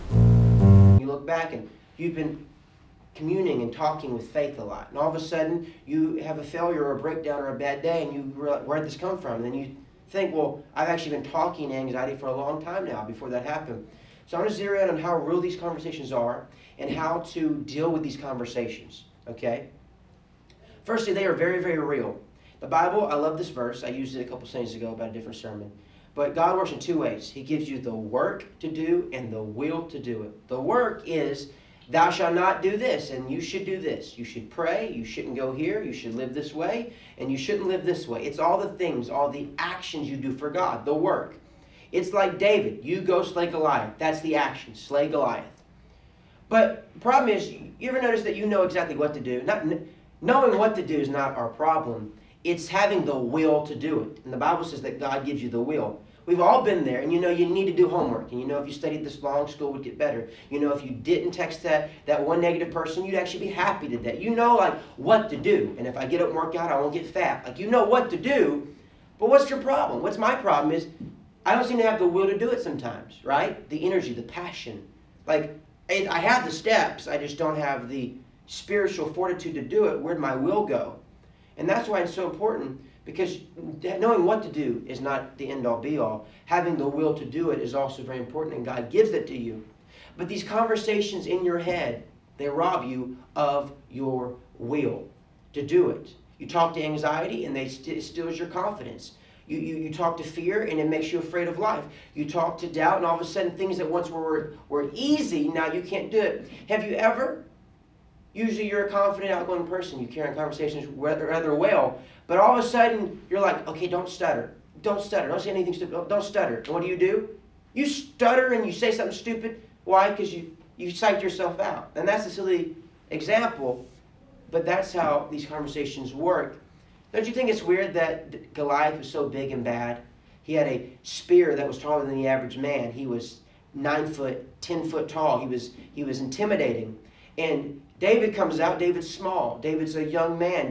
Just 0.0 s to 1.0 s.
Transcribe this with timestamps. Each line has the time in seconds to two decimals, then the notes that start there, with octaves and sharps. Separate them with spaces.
0.10 A#1
0.60 G2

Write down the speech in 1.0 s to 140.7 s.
you look back and you've been communing and talking with faith a lot. And all of a sudden, you have a failure or a breakdown or a bad day, and you realize, where did this come from? And then you think, well, I've actually been talking anxiety for a long time now before that happened. So I'm going to zero in on how real these conversations are and how to deal with these conversations. Okay? Firstly, they are very, very real. The Bible, I love this verse. I used it a couple Sundays ago about a different sermon. But God works in two ways. He gives you the work to do and the will to do it. The work is, thou shalt not do this, and you should do this. You should pray, you shouldn't go here, you should live this way, and you shouldn't live this way. It's all the things, all the actions you do for God, the work. It's like David, you go slay Goliath. That's the action, slay Goliath. But the problem is, you ever notice that you know exactly what to do? Not knowing what to do is not our problem. It's having the will to do it. And the Bible says that God gives you the will. We've all been there, and you know you need to do homework, and you know if you studied this long, school would get better. You know if you didn't text that that one negative person, you'd actually be happy today. You know like what to do, and if I get up and work out, I won't get fat. Like you know what to do, but what's your problem? What's my problem is I don't seem to have the will to do it sometimes, right? The energy, the passion. Like I have the steps, I just don't have the spiritual fortitude to do it. Where'd my will go? And that's why it's so important because knowing what to do is not the end all be all. Having the will to do it is also very important, and God gives it to you. But these conversations in your head, they rob you of your will to do it. You talk to anxiety, and they st- steals your confidence. You, you, you talk to fear, and it makes you afraid of life. You talk to doubt, and all of a sudden, things that once were, were easy, now you can't do it. Have you ever Usually you're a confident, outgoing person. You carry on conversations rather, rather well. But all of a sudden, you're like, okay, don't stutter. Don't stutter. Don't say anything stupid. Don't stutter. And what do you do? You stutter and you say something stupid. Why? Because you, you psych yourself out. And that's a silly example, but that's how these conversations work. Don't you think it's weird that Goliath was so big and bad? He had a spear that was taller than the average man. He was nine foot, ten foot tall. He was he was intimidating. And David comes out, David's small. David's a young man.